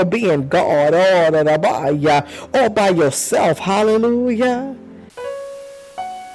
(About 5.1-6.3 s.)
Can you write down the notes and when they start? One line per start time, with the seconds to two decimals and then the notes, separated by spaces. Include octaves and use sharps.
5.17 B4
5.24 C#5
5.98 F#5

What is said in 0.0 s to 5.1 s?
being God all, all by yourself. Hallelujah.